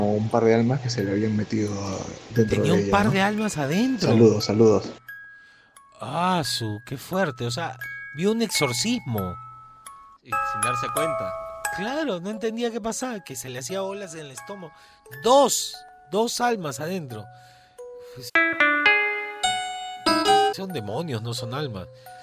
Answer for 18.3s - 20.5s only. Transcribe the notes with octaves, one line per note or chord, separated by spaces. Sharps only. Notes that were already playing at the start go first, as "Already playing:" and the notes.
E4
D4
G#4
F#5
D#4 E4
G#4 G5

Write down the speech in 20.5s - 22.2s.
Son demonios, no son almas.